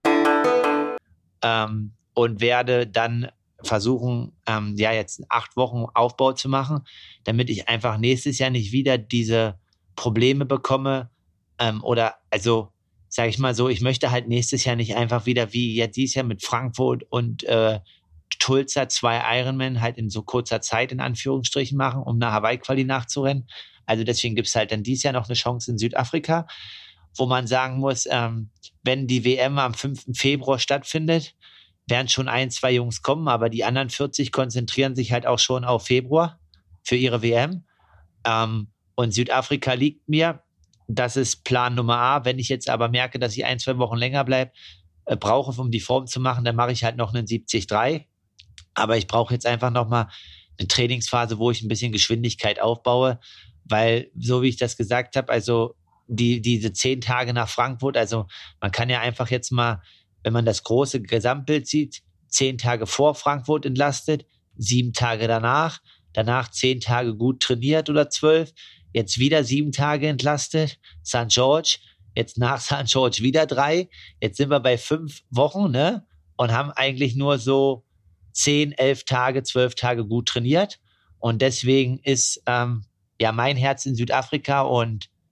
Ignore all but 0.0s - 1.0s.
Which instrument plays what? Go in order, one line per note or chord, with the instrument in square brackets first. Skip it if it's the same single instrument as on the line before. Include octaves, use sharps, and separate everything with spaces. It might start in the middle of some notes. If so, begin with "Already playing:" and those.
[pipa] D3 [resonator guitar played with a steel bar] E4
[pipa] D3
[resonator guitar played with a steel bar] B3
[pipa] D3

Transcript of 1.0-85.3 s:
ähm, und werde dann versuchen, ähm, ja, jetzt acht Wochen Aufbau zu machen, damit ich einfach nächstes Jahr nicht wieder diese Probleme bekomme ähm, oder also sage ich mal so, ich möchte halt nächstes Jahr nicht einfach wieder wie jetzt dieses Jahr mit Frankfurt und äh, Tulsa zwei Ironman halt in so kurzer Zeit in Anführungsstrichen machen, um eine Hawaii-Quali nachzurennen. Also deswegen gibt's halt dann dieses Jahr noch eine Chance in Südafrika, wo man sagen muss, ähm, wenn die WM am 5. Februar stattfindet, werden schon ein, zwei Jungs kommen, aber die anderen 40 konzentrieren sich halt auch schon auf Februar für ihre WM. Ähm, und Südafrika liegt mir. Das ist Plan Nummer A. Wenn ich jetzt aber merke, dass ich ein, zwei Wochen länger bleibe, äh, brauche, um die Form zu machen, dann mache ich halt noch einen 70-3 aber ich brauche jetzt einfach nochmal eine Trainingsphase, wo ich ein bisschen Geschwindigkeit aufbaue, weil, so wie ich das gesagt habe, also die, diese zehn Tage nach Frankfurt, also man kann ja einfach jetzt mal, wenn man das große Gesamtbild sieht, zehn Tage vor Frankfurt entlastet, sieben Tage danach, danach zehn Tage gut trainiert oder zwölf, jetzt wieder sieben Tage entlastet, St. George, jetzt nach St. George wieder drei, jetzt sind wir bei fünf Wochen, ne? Und haben eigentlich nur so zehn, elf Tage, zwölf Tage gut trainiert. Und deswegen ist ähm, ja mein Herz in Südafrika und